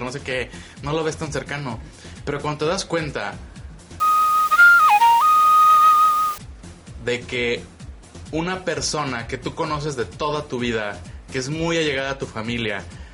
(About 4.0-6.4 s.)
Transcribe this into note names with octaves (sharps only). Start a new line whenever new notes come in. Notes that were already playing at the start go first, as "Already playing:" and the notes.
Already playing: D#6
D#6
F6
D#6
G#5
A#5
D#6